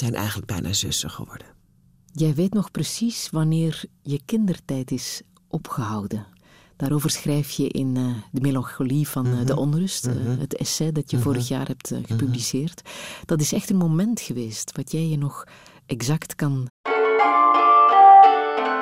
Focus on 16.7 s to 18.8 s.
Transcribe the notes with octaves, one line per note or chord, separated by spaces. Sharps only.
A3 C#4 F#4 A4 C#6
C6
B5 C#6
D4 F4 G#4 C6 D6
D4 F4 A4 C6 D6
A#3 D4 G4
D4 F#4 A4
A3 C4
F#6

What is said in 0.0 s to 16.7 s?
zijn eigenlijk bijna zussen geworden. Jij weet nog precies wanneer je kindertijd is opgehouden. Daarover schrijf je in eh, De Melancholie van eh, de Onrust, eh, het essay dat je vorig jaar hebt gepubliceerd. Dat is echt een moment geweest wat jij je nog exact kan